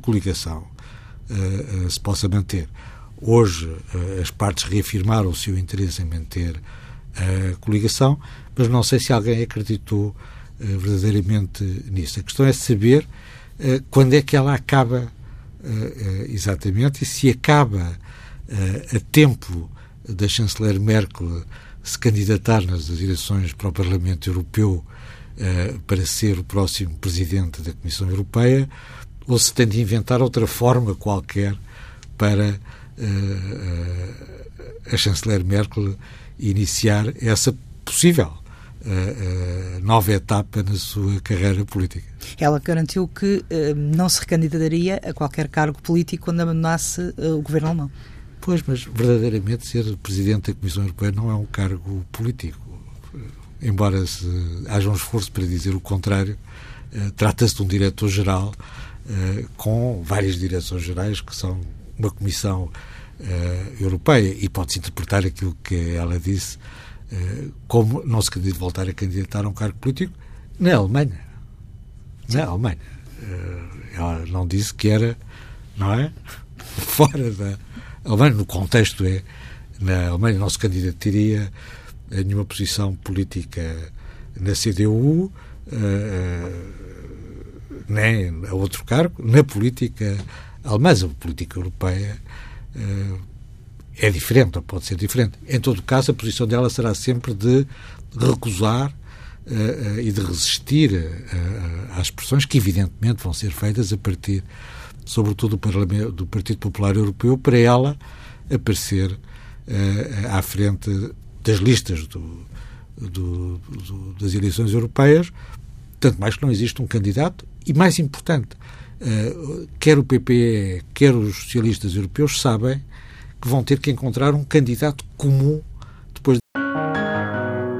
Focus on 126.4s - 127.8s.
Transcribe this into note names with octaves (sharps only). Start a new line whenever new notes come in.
C#4 F#6
D#3
G#3 G#6
G#2
B2 F#6
F#3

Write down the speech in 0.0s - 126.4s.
coligação uh, se possa manter. Hoje as partes reafirmaram o seu interesse em manter a coligação, mas não sei se alguém acreditou verdadeiramente nisso. A questão é saber quando é que ela acaba exatamente e se acaba a tempo da chanceler Merkel se candidatar nas eleições para o Parlamento Europeu para ser o próximo presidente da Comissão Europeia, ou se tem de inventar outra forma qualquer para a chanceler Merkel iniciar essa possível nova etapa na sua carreira política. Ela garantiu que não se recandidataria a qualquer cargo político quando abandonasse o governo alemão. Pois, mas verdadeiramente ser Presidente da Comissão Europeia não é um cargo político. Embora se, haja um esforço para dizer o contrário, eh, trata-se de um diretor-geral eh, com várias direções-gerais que são uma Comissão eh, Europeia e pode-se interpretar aquilo que ela disse eh, como não se voltar a candidatar a um cargo político na Alemanha. Na Alemanha. Eh, ela não disse que era, não é? Fora da Alemanha, no contexto é, na Alemanha não se candidataria a nenhuma posição política na CDU, uh, nem a outro cargo, na política alemã, a política europeia é diferente, ou pode ser diferente. Em todo caso, a posição dela será sempre de recusar uh, e de resistir às pressões que, evidentemente, vão ser feitas a partir sobretudo do, do Partido Popular Europeu, para ela aparecer uh, à frente das listas do, do, das eleições europeias, tanto mais que não existe um candidato, e mais importante, uh, quer o PPE, quer os socialistas europeus sabem que vão ter que encontrar um candidato comum depois